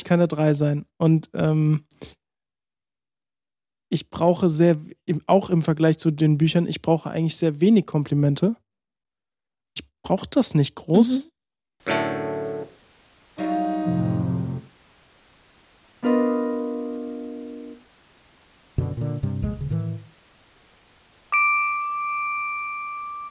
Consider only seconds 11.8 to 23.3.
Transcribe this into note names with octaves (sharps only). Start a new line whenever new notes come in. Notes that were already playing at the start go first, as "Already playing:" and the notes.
F#2 A2 D3 A3
F#3 G3 D#4 F4
F2 A2 C3 F3
B3 D4 F4 A#4 B4 D#5
F#2 B2 D3
A#2 D3
G2 C3 G3
A#1 D#2 C3 G#3
D#1 C#3
A2 D#3 E3
D6 D7